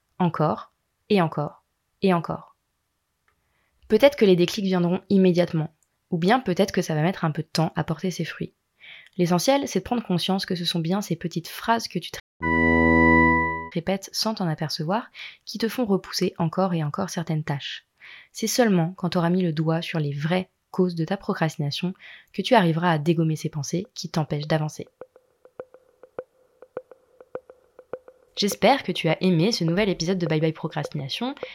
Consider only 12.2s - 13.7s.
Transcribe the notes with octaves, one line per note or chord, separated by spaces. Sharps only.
E2 B5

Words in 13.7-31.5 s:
répètes sans t'en apercevoir qui te font repousser encore et encore certaines tâches. C'est seulement quand tu auras mis le doigt sur les vraies causes de ta procrastination que tu arriveras à dégommer ces pensées qui t'empêchent d'avancer. J'espère que tu as aimé ce nouvel épisode de Bye Bye Procrastination